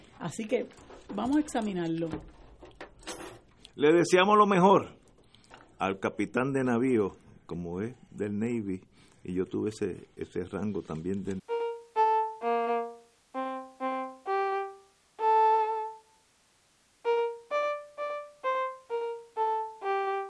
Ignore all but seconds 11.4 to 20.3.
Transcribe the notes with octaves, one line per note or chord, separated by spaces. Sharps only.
A#4
A4
A#3
C4
C4
G4
A4
A#4
D5
D5
C5
A#4
A4
G4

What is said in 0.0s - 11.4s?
Así que vamos a examinarlo. Le deseamos lo mejor al capitán de navío, como es del Navy, y yo tuve ese, ese rango también